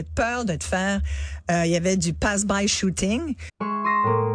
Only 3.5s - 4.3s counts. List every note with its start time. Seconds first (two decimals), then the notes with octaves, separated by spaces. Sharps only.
3.60 G#3 G#4 E5 C#6
3.84 C6 D#6 E6 A#6 C7
4.04 A2 A#3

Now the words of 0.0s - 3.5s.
peur de te faire. euh, Il y avait du pass-by shooting,